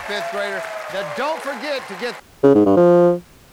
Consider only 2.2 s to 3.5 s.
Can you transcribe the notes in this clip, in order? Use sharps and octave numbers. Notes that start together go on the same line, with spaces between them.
C#3
G#2
G2
F3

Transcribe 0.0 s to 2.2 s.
Fifth Grader? Now, don't forget to get